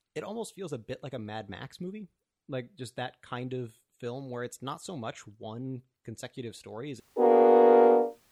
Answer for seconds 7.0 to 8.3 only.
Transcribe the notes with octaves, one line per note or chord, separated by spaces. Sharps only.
A#3 B3 D4 F#4 G#4 A#4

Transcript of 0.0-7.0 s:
it almost feels a bit like a Mad Max movie, like just that kind of film where it's not so much one consecutive story as